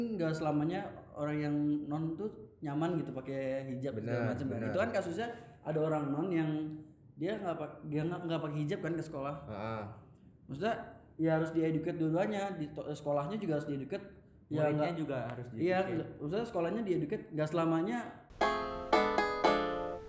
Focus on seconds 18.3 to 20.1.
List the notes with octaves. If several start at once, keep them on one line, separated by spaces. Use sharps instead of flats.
F3 A3 C4 G#4
G#3 B3 D4 A4
G#4
F3 G#3 D4 A4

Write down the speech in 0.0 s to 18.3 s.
nggak selamanya orang yang non tuh nyaman gitu pakai hijab segala Benar, macam. Itu kan kasusnya ada orang non yang dia nggak dia nggak pakai hijab kan ke sekolah. Ah, Maksudnya ya harus dieduket dua-duanya di sekolahnya juga harus dieduket. Ya Muridnya nggak juga harus di Iya, maksudnya sekolahnya dieduket nggak selamanya